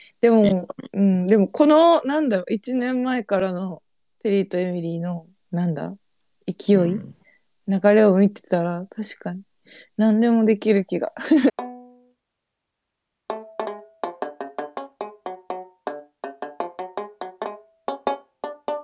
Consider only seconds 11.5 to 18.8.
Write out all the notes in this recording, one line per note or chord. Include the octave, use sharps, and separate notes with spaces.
B3
A3
A3
G#3
F3
D3
C#3
D3
C#4
G#3
F#3
F#3
D3
C#3
D3
F3
F#3
G#3
F#3
A3
G#3
C#4
C#4
D4
D4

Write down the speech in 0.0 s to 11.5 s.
でも、うん、でもこの、なんだろう、1年前からの テリーとエミリーの、なんだ、勢い、うん流れを見てたら、確かに、何でもできる気が。